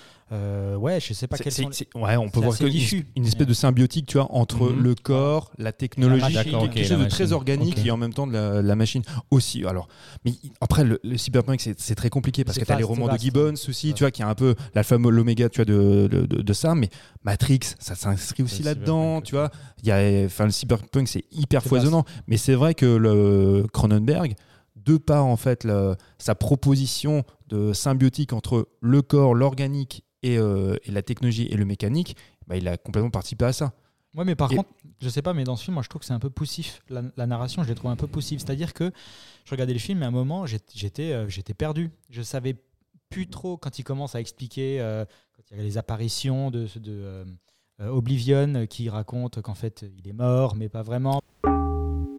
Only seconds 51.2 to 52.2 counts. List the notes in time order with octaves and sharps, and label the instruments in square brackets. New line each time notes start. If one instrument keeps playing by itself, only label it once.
[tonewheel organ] D#2 [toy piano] C#4 G#4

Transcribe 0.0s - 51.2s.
euh, ouais, je sais pas c'est- sont les- ouais, on peut voir que diffus. une espèce de symbiotique, tu vois, entre Mhm. le corps, la technologie, La machine. quelque chose de très organique et en même temps de la, la machine aussi. Alors, mais après le, le cyberpunk, c'est c'est très compliqué parce que tu as les romans de. Gibbons aussi, tu vois, qui est un peu l'alpha l'oméga, tu vois, de, de, de- de ça. Mais Matrix, ça s'inscrit aussi là-dedans, tu vois. Il y a, enfin, le cyberpunk, c'est hyper C'est foisonnant. Mais c'est vrai que le Cronenberg, de par en fait sa proposition de symbiotique entre le corps, l'organique et, euh, et la technologie et le mécanique, bah, il a complètement participé à ça. Ouais, mais par Et- contre, je sais pas, mais dans ce film, moi, je trouve que c'est un peu poussif. La, la narration, je l'ai trouvé un peu poussive. C'est-à-dire que je regardais le film, et à un moment, j'étais- euh, j'étais perdu. Je savais plus trop quand il commence à expliquer, euh, quand il y a les apparitions de, de Oblivion euh, qui raconte qu'en fait, il est mort, mais pas vraiment.